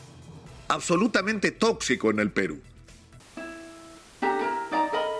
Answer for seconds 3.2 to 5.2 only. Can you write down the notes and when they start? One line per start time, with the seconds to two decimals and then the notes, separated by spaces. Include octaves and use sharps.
3.37 E4
4.22 D4 G4 A4 A#5
4.41 E4 A#4 A#5
4.71 D#4 D5 F5 A#5
4.92 A4 A#4 D#5 B5